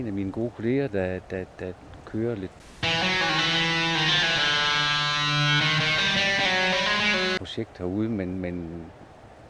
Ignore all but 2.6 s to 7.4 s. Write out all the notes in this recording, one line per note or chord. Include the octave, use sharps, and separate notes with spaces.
E3
F#3
E3
D#3
E3
D#3
F3
E3
D3
D#3
D#3
G3
G3
G3
F#3
G3
G#3
G#3
F#3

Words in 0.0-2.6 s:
en af mine gode kolleger, der, der, der kører lidt